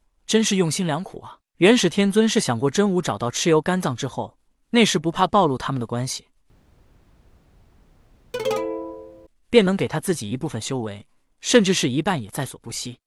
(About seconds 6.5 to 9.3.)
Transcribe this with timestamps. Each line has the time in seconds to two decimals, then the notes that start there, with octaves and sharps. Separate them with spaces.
8.34 B4
8.40 A4
8.45 C5
8.51 G#4
8.56 E4